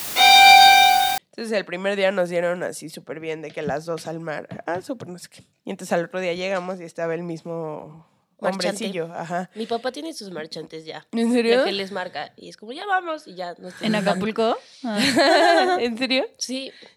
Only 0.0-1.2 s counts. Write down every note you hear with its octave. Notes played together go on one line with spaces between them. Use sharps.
F#5 G5